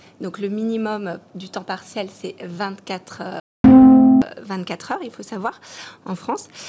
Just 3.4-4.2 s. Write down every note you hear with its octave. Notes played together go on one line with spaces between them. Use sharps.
A3 C4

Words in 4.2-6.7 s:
24 euh, heures, il faut savoir, en France.